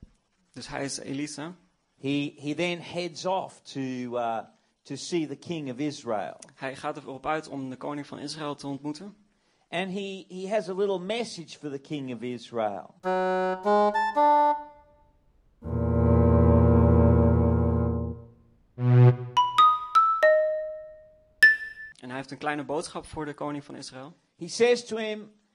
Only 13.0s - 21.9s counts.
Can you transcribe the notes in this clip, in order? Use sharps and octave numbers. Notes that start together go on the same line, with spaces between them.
F#3
G#3
A5
D4
E2 A#2
B2
B5
D#6
E6
D#5
A6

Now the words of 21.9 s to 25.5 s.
En hij heeft een kleine boodschap voor de koning van Israël. He says to him,